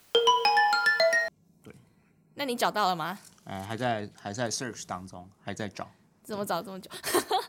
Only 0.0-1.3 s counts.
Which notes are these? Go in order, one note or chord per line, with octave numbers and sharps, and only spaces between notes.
A#4
B5
G#5
A6
F6
A6
E5
A#6